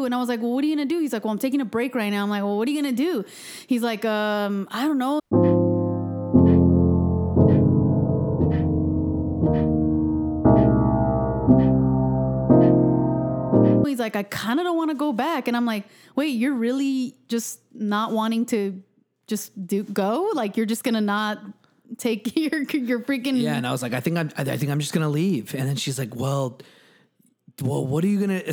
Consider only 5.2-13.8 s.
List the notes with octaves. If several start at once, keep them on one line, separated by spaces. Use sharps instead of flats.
G#2 F3 C4
F1 F2 C3 F3 G#3
G1 F2 C3 D#3 G#3
F1 D#2 D#3 A#3 D#4
D#2 D#3 A#3 D#4
C2 A#2 G#3 D#4
C2 C3 G3
C3 F3 A#3 D#4
A#2 G3 C4 D#4 A#4